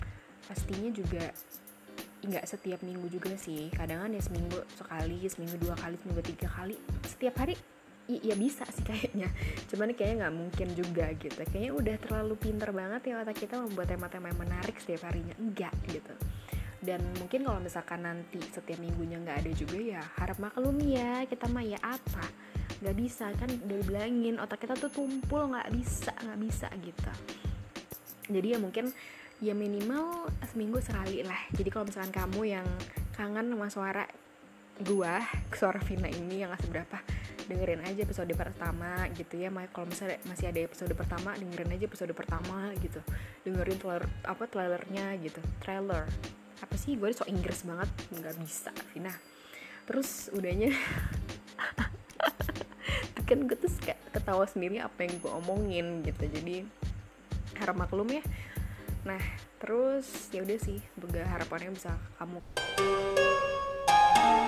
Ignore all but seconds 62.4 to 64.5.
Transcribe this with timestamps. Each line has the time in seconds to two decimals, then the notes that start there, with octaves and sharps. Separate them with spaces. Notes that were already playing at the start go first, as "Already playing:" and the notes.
62.57 G5
62.78 G3
63.17 C#5
63.88 F3 G5 G#5
64.15 A#3 D#4 A4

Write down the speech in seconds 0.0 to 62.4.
pastinya juga nggak setiap minggu juga sih. Kadang kan ya seminggu sekali seminggu dua kali seminggu tiga kali. Setiap hari ya bisa sih kayaknya. Cuman kayaknya nggak mungkin juga gitu. Kayaknya udah terlalu pinter banget ya otak kita membuat tema-tema yang menarik setiap harinya. Enggak gitu. Dan mungkin kalau misalkan nanti setiap minggunya nggak ada juga ya harap maklum ya kita mah ya apa? Nggak bisa kan udah bilangin otak kita tuh tumpul nggak bisa nggak bisa gitu. Jadi ya mungkin ya minimal seminggu sekali lah. Jadi kalau misalkan kamu yang kangen sama suara gua suara Vina ini yang gak seberapa dengerin aja episode pertama gitu ya. Kalau misalnya masih ada episode pertama dengerin aja episode pertama gitu. Dengerin trailer apa trailernya gitu. Trailer. Apa sih? Gue so Inggris banget. Nggak bisa Vina. Terus udahnya kan gue tuh ketawa sendiri apa yang gue omongin gitu. Jadi harap maklum ya nah terus ya udah sih semoga harapannya bisa kamu